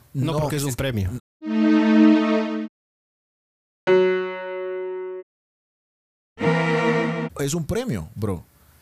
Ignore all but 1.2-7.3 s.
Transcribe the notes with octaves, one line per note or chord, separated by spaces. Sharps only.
A3 D#4
F#3
E3 A#3 C4 A#4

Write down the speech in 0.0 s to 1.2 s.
No, porque es un premio.